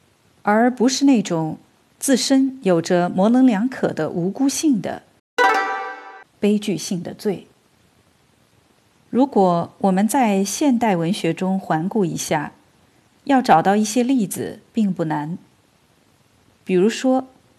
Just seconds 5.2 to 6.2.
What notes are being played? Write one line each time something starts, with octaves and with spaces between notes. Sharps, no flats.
B4
G4
A4
G4